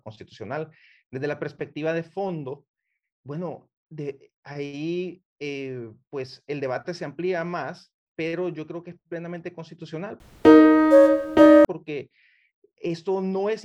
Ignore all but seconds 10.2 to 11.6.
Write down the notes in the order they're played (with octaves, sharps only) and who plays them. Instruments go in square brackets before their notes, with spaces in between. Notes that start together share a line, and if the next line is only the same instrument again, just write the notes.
[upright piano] D#4 [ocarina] A#4
[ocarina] C#5
[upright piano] D#4 [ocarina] D5